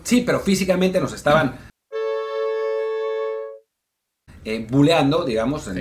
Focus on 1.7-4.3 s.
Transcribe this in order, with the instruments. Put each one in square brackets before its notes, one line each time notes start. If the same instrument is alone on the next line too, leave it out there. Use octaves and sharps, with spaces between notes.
[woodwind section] A4 C#5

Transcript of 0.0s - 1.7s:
Sí, pero físicamente nos estaban